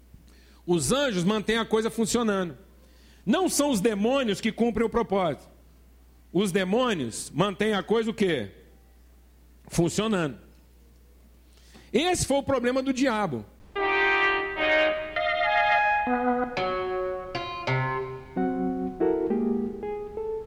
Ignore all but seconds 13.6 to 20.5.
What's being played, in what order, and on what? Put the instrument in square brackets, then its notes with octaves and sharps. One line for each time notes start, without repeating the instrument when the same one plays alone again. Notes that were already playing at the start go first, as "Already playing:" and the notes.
[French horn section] D3 D#4 F4 G4
A#2 F#3 G#3 D#4
[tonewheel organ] D#5 F5
[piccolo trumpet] G#5
[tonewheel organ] B3
[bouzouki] F#3
F4
C3
[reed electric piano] F#3 C4 F#4 F#5
E4 F#4 A4 A#4
G#3 A#3 G4 G#4
G#4
A4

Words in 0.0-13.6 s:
Os anjos mantêm a coisa funcionando. Não são os demônios que cumprem o propósito. Os demônios mantêm a coisa o quê? funcionando. Esse foi o problema do diabo.